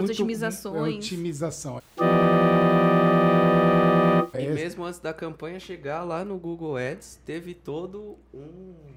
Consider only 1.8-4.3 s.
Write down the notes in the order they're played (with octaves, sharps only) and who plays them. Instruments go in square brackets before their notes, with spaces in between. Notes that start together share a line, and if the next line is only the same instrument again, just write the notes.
[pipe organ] E3 F3 B3 G4 D5 D#5